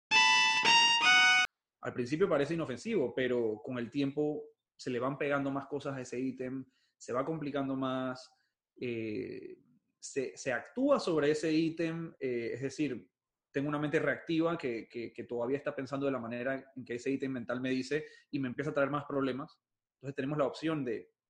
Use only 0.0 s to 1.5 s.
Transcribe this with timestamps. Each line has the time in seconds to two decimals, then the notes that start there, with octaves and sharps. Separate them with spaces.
0.11 A5 B5
0.65 A#5
1.01 F#5 D#6